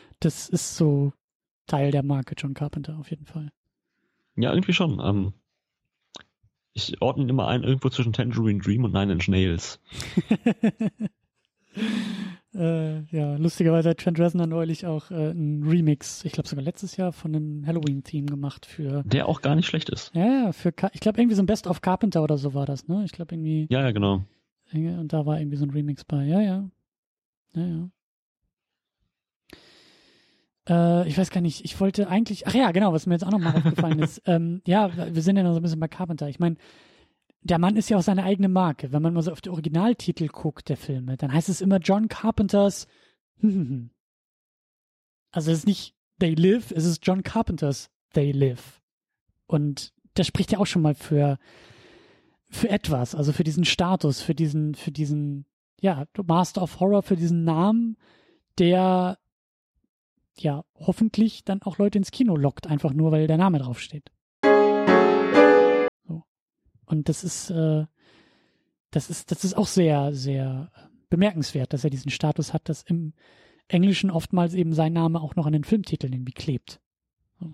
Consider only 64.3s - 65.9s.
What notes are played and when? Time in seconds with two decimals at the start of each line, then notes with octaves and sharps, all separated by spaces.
64.43 G#3 C#4 G#4
64.87 F#3 A3 C#4 G#4
65.32 B3 D4 G#4 B4 D5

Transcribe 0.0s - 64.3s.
Das ist so Teil der Marke John Carpenter auf jeden Fall. Ja, irgendwie schon. Ähm, ich ordne immer ein, irgendwo zwischen Tangerine Dream und Nine Inch Nails. Äh, ja, lustigerweise hat Trent Reznor neulich auch äh, einen Remix, ich glaube sogar letztes Jahr von einem Halloween-Theme gemacht für, Der auch gar nicht schlecht ist. ja, ja, für, ich glaube irgendwie so ein Best of Carpenter oder so war das, ne? Ich glaube irgendwie, Ja, ja, genau. und da war irgendwie so ein Remix bei, ja, ja, ja, ja. Äh, ich weiß gar nicht, ich wollte eigentlich, ach ja, genau, was mir jetzt auch nochmal aufgefallen ist, ähm, ja, wir sind ja noch so ein bisschen bei Carpenter. Ich meine, der Mann ist ja auch seine eigene Marke. Wenn man mal so auf die Originaltitel guckt der Filme, dann heißt es immer John Carpenters. Also es ist nicht They Live, es ist John Carpenters They Live. Und das spricht ja auch schon mal für für etwas, also für diesen Status, für diesen für diesen ja Master of Horror, für diesen Namen, der ja hoffentlich dann auch Leute ins Kino lockt, einfach nur weil der Name draufsteht.